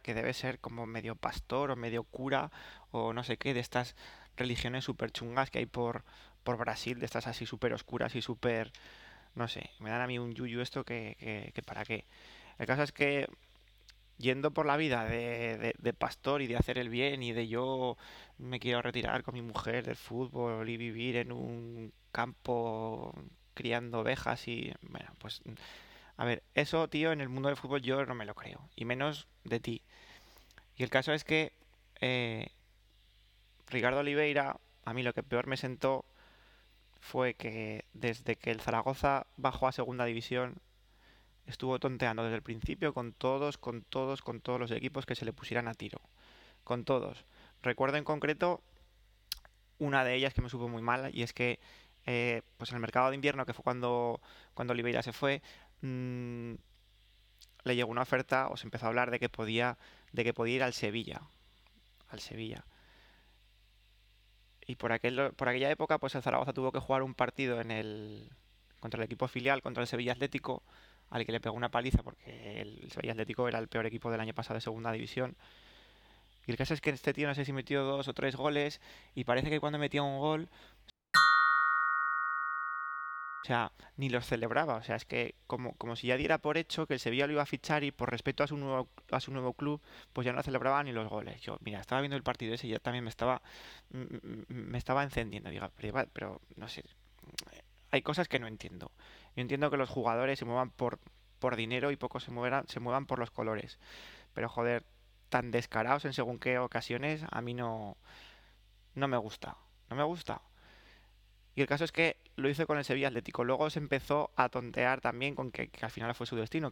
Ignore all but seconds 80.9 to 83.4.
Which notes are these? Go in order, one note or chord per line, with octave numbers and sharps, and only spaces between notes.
C#6 D#6 F6 F#6 A#6